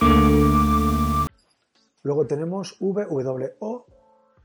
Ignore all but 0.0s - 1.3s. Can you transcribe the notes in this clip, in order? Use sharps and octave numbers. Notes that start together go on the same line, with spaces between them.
D2 D3 A3 A#3 D6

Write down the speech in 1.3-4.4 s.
Luego tenemos VWO,